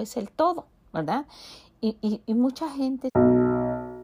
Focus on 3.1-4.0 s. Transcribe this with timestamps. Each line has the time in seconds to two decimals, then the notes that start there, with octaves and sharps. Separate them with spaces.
3.15 B1